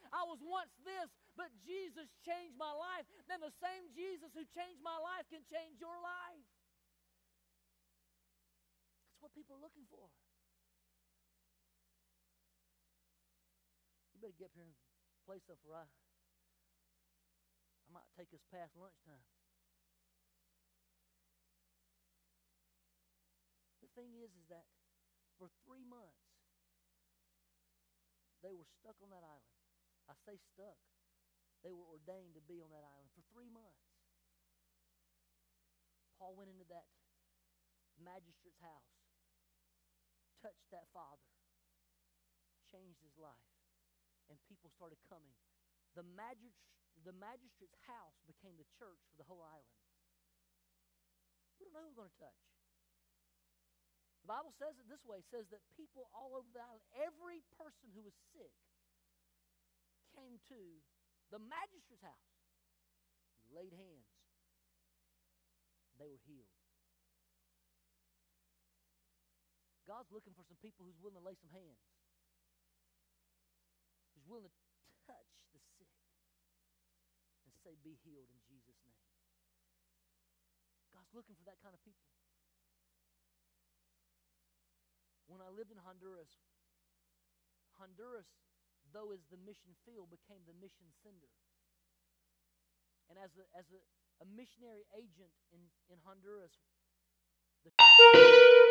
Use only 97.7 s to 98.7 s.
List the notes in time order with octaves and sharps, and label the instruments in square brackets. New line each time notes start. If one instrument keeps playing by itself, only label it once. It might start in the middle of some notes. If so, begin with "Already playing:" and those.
[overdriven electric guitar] A#5
[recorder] A#4
[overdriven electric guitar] B4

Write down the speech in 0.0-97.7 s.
I was once this, but Jesus changed my life. Then the same Jesus who changed my life can change your life. That's what people are looking for. You better get up here and play stuff for I. I might take us past lunchtime. Thing is, is that for three months, they were stuck on that island. I say stuck. They were ordained to be on that island for three months. Paul went into that magistrate's house, touched that father, changed his life, and people started coming. The, magist- the magistrate's house became the church for the whole island. We don't know who we're going to touch. Bible says it this way: it says that people all over the island, every person who was sick, came to the magistrate's house, laid hands, they were healed. God's looking for some people who's willing to lay some hands, who's willing to touch the sick and say, Be healed in Jesus' name. God's looking for that kind of people. When I lived in Honduras, Honduras, though is the mission field, became the mission sender. And as a, as a, a missionary agent in, in Honduras, the